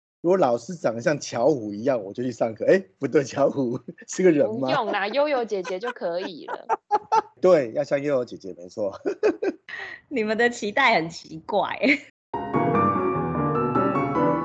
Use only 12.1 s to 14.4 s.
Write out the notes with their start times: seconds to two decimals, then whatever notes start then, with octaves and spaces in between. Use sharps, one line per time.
12.33 C#2 A#5
12.54 C#3 E3 A#3 C#6
12.74 G2 D6
12.95 F#3 C#4
13.15 E2
13.35 D3 A#3
13.55 B2 E6
13.75 G3 C#4 E6
13.95 C#3 C#6
14.15 E3 B3 D4 B5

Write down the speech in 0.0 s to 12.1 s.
如果老师长得像巧虎一样，我就去上课。哎，不对，巧虎是个人吗？不用啦，悠悠姐姐就可以了。对，要像悠悠姐姐，没错。你们的期待很奇怪。